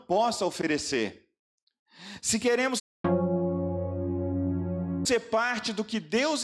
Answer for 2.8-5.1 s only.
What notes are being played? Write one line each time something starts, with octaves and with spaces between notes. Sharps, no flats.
F#2 F3 C#4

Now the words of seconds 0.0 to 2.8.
possa oferecer. Se queremos